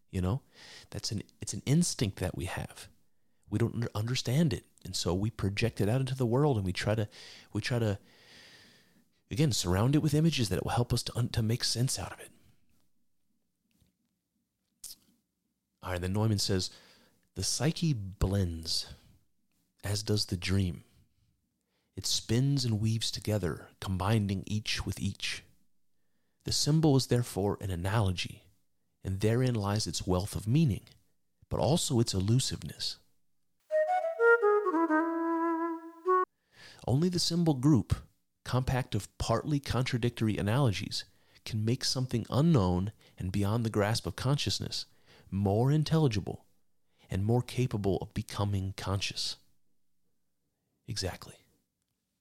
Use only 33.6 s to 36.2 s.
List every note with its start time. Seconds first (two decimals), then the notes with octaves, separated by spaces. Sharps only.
33.71 D#5
33.87 F#5
34.02 E5
34.18 A#4
34.42 G#4
34.65 F#4
34.72 D#4
34.76 E4
34.89 D#4
35.00 E4
36.06 F#4